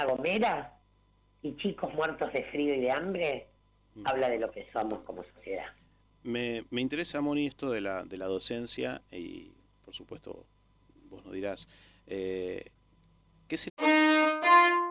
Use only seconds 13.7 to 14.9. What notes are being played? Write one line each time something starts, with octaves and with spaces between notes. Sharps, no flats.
D#4
F4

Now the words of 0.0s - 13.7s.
gomera y chicos muertos de frío y de hambre mm. habla de lo que somos como sociedad. Me, me interesa, Moni, esto de la, de la docencia y, por supuesto, vos nos dirás, eh, ¿qué se